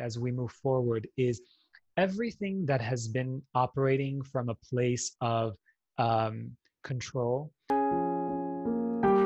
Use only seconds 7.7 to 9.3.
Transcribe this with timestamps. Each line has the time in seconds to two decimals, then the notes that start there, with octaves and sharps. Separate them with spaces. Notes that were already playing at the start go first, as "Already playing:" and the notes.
Already playing: C#4 G#4 G#5
7.91 F3
8.28 C#4
8.65 A#3
9.03 G3 G4 G5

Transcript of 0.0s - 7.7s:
as we move forward is everything that has been operating from a place of um, control